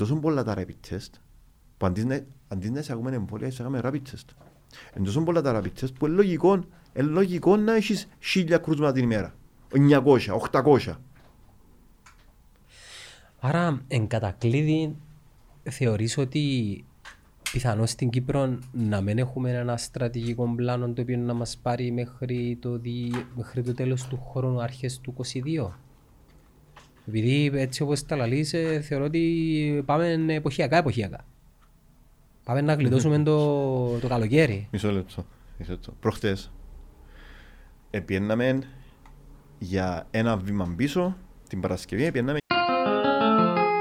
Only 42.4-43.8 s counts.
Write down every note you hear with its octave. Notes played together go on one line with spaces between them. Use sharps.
F4
C4
G#3
C#4
A3
F3
G#4